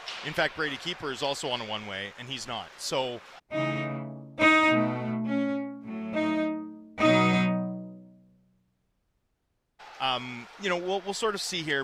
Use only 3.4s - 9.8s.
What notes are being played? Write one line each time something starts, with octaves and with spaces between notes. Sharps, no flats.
C#3 E3 A3 D#4
D#4
B2 A3
C#4
A2 F#3 A3
D#4
B2 F#3 B3 D#4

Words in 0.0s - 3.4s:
In fact, Brady Keeper is also on a one way, and he's not. So,